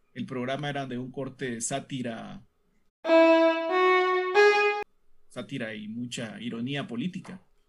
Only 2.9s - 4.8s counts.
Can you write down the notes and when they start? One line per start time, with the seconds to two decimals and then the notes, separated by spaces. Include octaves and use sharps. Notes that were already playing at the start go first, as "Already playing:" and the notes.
3.05 E4
3.70 F#4
4.35 G#4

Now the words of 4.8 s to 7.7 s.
sátira y mucha ironía política.